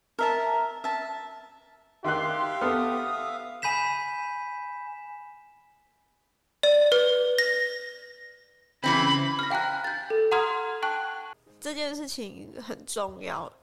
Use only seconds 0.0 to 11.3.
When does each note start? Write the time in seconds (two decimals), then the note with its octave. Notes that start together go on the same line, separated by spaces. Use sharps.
0.19 A#4 E5 A5
0.84 E5 A5
2.04 D#3 G4 E5 F5 C6 F#6
2.61 B3 A4 D#6 F6
3.62 G#5 B5 G6 B6 E7
6.63 D5
6.92 B4
7.38 A#6
8.84 C#3 E3 C4 B5
9.39 F6 A#6
9.50 F5 G5 G#5 A#5 F#6
9.84 G6 A6
10.10 A4
10.31 F#5 A#5 C6 D#6 F6 G#6
10.82 G5 A5 C#6 F#6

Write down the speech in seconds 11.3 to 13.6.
这件事情很重要。